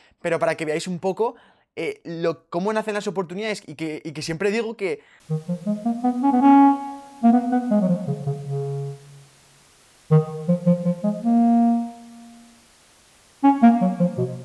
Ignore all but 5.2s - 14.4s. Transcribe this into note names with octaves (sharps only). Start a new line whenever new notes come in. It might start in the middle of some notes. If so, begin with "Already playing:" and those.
D#3
F3
G#3
A#3
B3
C#4
B3
C#4
A#3
B3
B3
G#3
F#3
F3
C#3
C#3
C#3
D#3
F3
F3
F3
G#3
A#3
C#4
A#3
F#3
F3
B2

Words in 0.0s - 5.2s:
pero para que veáis un poco eh, lo, cómo nacen las oportunidades y que, y que siempre digo que